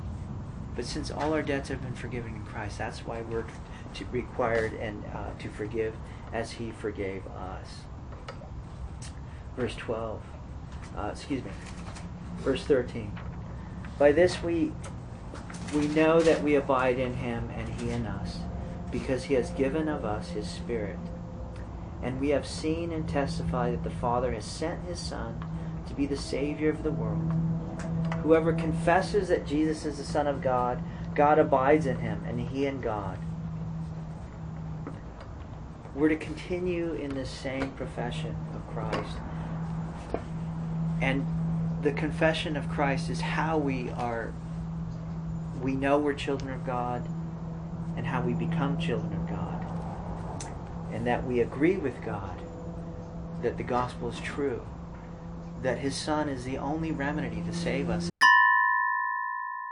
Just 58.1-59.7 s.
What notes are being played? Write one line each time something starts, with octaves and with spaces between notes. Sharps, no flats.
B5 C6 A6 A#6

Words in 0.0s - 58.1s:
But since all our debts have been forgiven in Christ, that's why we're to, required and uh, to forgive as He forgave us. Verse 12. Uh, excuse me. Verse 13. By this we we know that we abide in Him and He in us, because He has given of us His Spirit. And we have seen and testified that the Father has sent His Son to be the Savior of the world. Whoever confesses that Jesus is the Son of God, God abides in him, and he in God. We're to continue in this same profession of Christ. And the confession of Christ is how we are, we know we're children of God, and how we become children. And that we agree with God that the gospel is true that his son is the only remedy to save us.